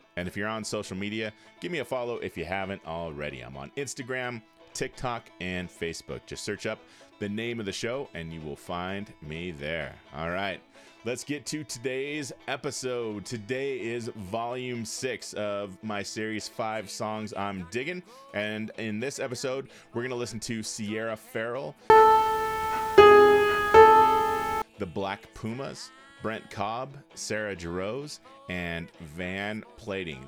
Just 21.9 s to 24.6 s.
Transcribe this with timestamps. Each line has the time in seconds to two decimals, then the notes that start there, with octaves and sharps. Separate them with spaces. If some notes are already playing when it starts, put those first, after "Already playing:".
Already playing: A4
22.98 G#4
23.74 A4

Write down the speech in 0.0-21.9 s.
And if you're on social media, give me a follow if you haven't already. I'm on Instagram, TikTok, and Facebook. Just search up the name of the show and you will find me there. All right, let's get to today's episode. Today is volume six of my series, Five Songs I'm Digging. And in this episode, we're going to listen to Sierra Ferrell,